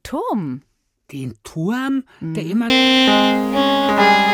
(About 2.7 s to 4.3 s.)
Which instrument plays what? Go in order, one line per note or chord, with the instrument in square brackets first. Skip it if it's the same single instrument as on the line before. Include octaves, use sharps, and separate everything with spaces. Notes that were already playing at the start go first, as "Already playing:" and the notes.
Already playing: [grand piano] A#3 [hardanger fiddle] C4
[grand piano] G#3
[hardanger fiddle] C#4
[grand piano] G#3
[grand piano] G3 [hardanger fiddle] G#4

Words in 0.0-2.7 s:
Turm. Den Turm, der immer